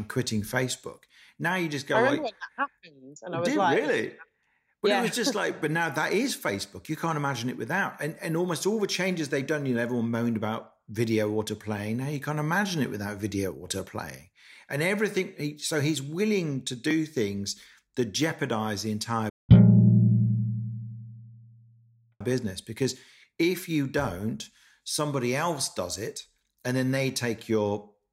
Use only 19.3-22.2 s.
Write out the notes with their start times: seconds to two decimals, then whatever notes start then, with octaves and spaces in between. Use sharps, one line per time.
19.51 A#2 F3 G3 G#3